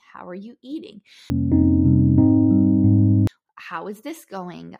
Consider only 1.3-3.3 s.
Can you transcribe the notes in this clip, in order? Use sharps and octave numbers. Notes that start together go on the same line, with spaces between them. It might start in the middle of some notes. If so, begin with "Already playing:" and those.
Already playing: F2 C3 G3 A#3 C#4
F2 C4 D#4
C3 G3
G#2 C4 D#4
G3
G#2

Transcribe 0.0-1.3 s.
How are you eating?